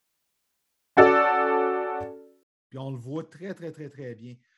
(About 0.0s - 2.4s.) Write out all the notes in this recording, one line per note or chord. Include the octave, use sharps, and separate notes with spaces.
C#4 F#4 A4 D5 A5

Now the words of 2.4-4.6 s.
Puis on le voit très, très, très, très bien